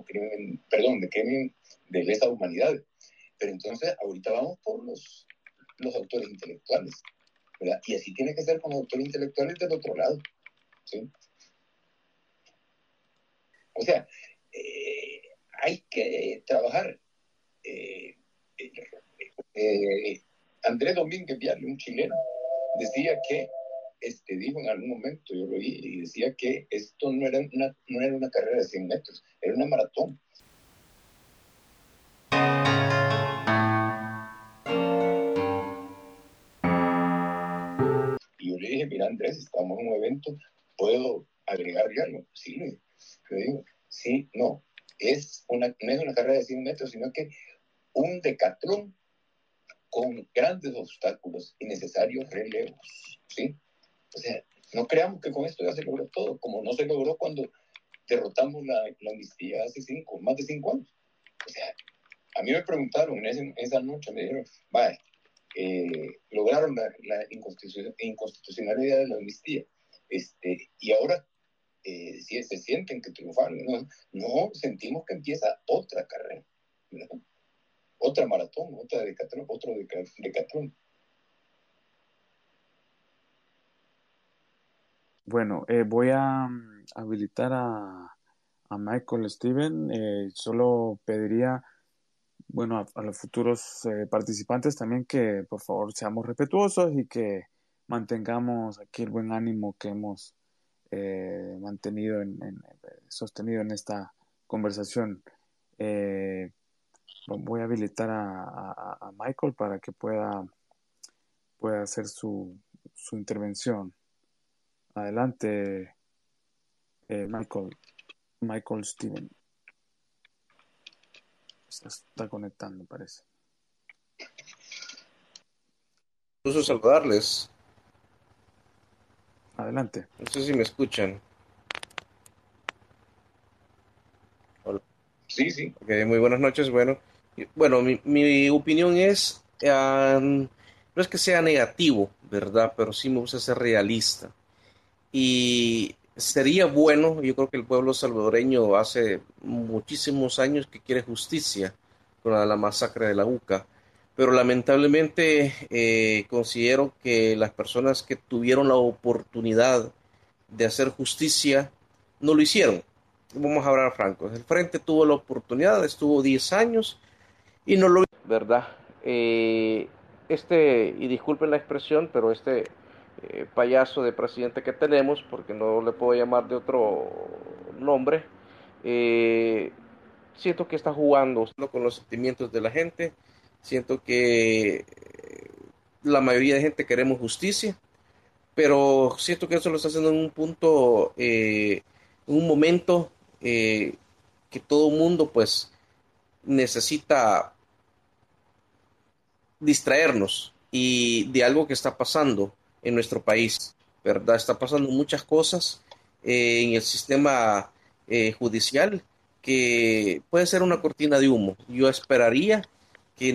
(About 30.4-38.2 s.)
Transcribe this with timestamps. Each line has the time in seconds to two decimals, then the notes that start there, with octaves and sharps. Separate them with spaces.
32.32 C#3 B3 C5 D#5
32.65 A2 C#4 F4 A#5
32.90 F4
33.10 A3
33.47 A2
34.66 F3 A#3 C#4 D4 C#5 F5
35.00 E5 F#5
35.36 G2
36.64 F2 C4 C#7
37.79 C3 G#4 A4